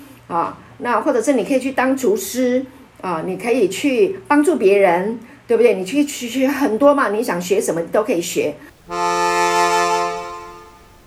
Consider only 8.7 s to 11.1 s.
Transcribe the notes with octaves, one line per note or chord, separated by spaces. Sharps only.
F3 A4